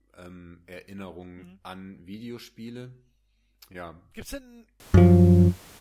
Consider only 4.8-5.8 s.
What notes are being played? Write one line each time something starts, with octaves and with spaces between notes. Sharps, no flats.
F#2 F3